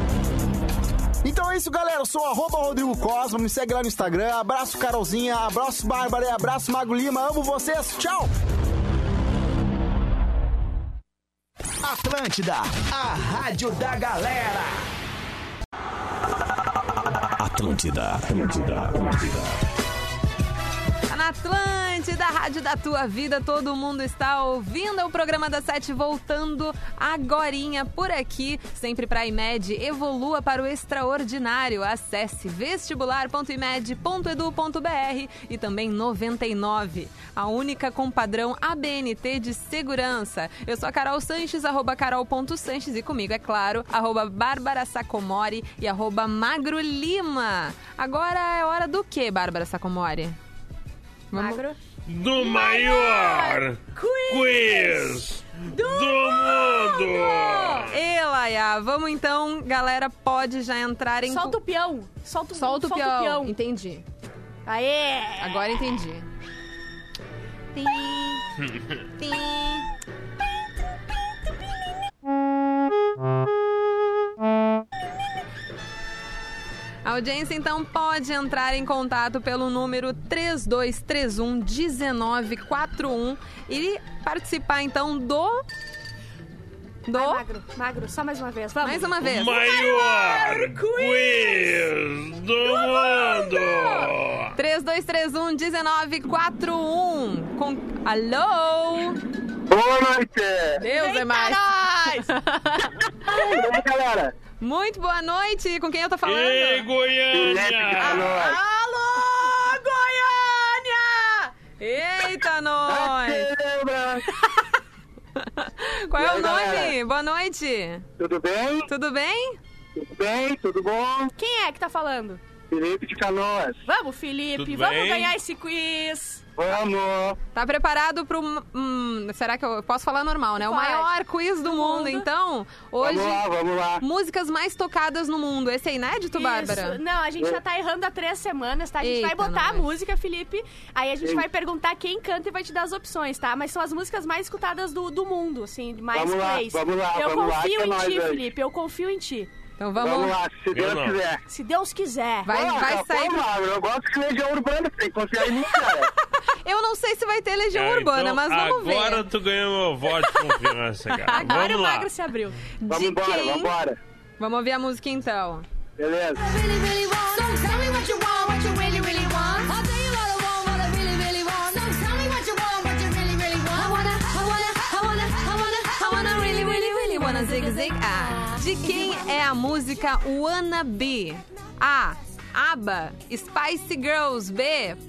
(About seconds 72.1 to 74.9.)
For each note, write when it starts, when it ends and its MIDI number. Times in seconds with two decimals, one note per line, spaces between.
72.25 72.86 61
72.90 73.09 68
73.18 73.44 48
73.46 74.28 68
74.40 74.76 57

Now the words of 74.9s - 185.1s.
A audiência então pode entrar em contato pelo número 3231 1941 e participar então do do Vai, magro, magro, só mais uma vez. Vamos. mais uma vez. Maior quiz do mundo! 3231 1941 com Alô? Boa noite! Deus é mais. E aí, galera? Muito boa noite. Com quem eu tô falando? Ei, Goiânia! Alô, Goiânia! Eita, nós! Qual é o nome? Boa noite. Tudo bem? Tudo bem? Tudo bem? Tudo bom? Quem é que tá falando? Felipe de Canoas. Vamos, Felipe, Tudo vamos bem? ganhar esse quiz. Vamos! Tá preparado pro. hum, será que eu posso falar normal, né? O maior quiz do, Do mundo. mundo. Então, hoje. Vamos lá, vamos lá. Músicas mais tocadas no mundo. Esse é inédito, Bárbara? Isso. Não, a gente já tá errando há três semanas, tá? A gente Eita, vai botar a música, Felipe. Aí a gente Sim. vai perguntar quem canta e vai te dar as opções, tá? Mas são as músicas mais escutadas do, do mundo, assim, mais Vamos lá, plays. vamos lá, Eu vamos lá, confio que é em nós ti. Felipe. Eu confio em ti. Então vamos. Vamos lá, se Deus não. quiser. Se Deus quiser. Vai, Ah, vai tá sair. Magro, Eu gosto de Legião Urbana, tem que confiar em mim, cara. Eu não sei se vai ter Legião É, Urbana, então, mas vamos ver. Agora tu ganhou meu voto de confiança, cara. Agora Vamos o lá. magro se abriu. Vamos De embora, quem? vamos embora. Vamos ouvir a música então. Beleza. De quem música Wanna Be? A. ABBA, Spice Girls. B.